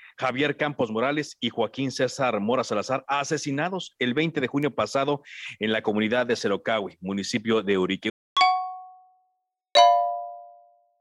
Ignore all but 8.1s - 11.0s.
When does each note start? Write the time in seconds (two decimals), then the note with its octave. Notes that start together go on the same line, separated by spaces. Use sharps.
8.37 F#5 C#6
9.75 D5 F5 B5